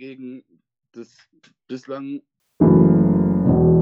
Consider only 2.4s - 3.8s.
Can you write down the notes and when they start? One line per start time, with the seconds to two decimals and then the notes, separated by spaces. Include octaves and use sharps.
2.60 F#1 F#2 C#3 E3 A3
3.44 E1 E2 B2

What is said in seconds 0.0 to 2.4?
gegen das bislang